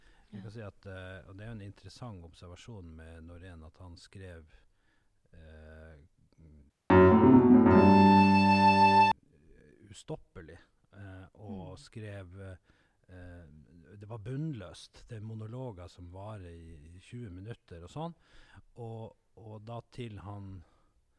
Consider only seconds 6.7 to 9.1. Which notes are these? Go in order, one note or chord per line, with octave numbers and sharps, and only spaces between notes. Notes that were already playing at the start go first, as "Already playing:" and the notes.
F#2
A2
C3
B2
B2
A2
F#2
G2 A5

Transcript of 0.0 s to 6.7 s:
Jeg kan si at, uh, og det er jo en interessant observasjon med Norén at han skrev uh,